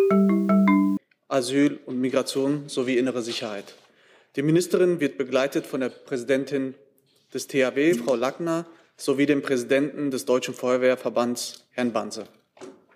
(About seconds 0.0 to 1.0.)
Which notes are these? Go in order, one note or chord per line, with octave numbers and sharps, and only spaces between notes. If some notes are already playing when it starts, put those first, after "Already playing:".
Already playing: G4
G3
E4
G3
D4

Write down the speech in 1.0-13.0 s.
Asyl und Migration sowie innere Sicherheit. Die Ministerin wird begleitet von der Präsidentin des THW, Frau Lackner, sowie dem Präsidenten des Deutschen Feuerwehrverbands, Herrn Banse.